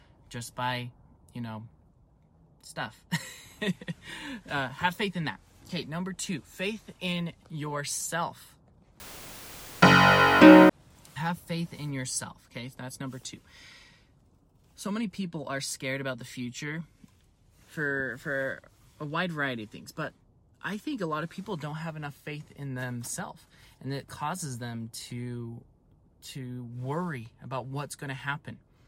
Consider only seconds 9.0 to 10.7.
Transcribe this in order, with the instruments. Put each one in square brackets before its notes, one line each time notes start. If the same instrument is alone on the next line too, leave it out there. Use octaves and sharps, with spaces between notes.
[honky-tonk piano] F#1
[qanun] F#3 D#4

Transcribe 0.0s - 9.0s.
just by, you know, stuff. uh, have faith in that. Okay, number two, faith in yourself.